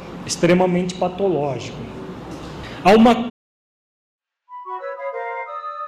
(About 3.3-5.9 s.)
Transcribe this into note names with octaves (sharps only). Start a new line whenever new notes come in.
B5
F#4 B5 C#6
B4 C#5 E6
C#5 F5 B5 D#6
A#4 C5 F5
D5 D#6 E6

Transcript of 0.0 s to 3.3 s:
extremamente patológico. Há uma